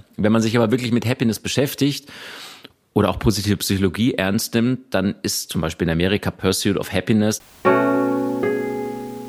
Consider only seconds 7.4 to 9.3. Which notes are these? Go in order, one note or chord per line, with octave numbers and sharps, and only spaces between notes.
B2 A3 C#4 F#4
G#4